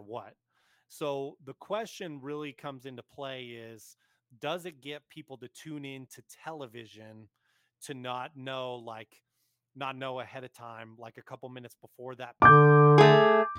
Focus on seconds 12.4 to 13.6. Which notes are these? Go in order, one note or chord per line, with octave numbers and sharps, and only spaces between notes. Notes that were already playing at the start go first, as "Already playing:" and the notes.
D3 D6 G6
A3 G#4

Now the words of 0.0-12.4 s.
what. So the question really comes into play is does it get people to tune in to television to not know like not know ahead of time like a couple minutes before that